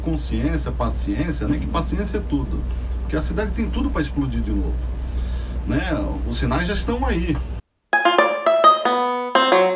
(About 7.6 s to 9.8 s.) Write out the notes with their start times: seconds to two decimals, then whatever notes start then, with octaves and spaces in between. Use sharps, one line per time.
7.93 G#5
8.05 F4
8.18 D5
8.46 E5
8.64 D#5
8.85 B3
9.35 C4
9.52 F#3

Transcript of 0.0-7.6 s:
consciência, paciência, né? Que paciência é tudo, porque a cidade tem tudo para explodir de novo, né? Os sinais já estão aí.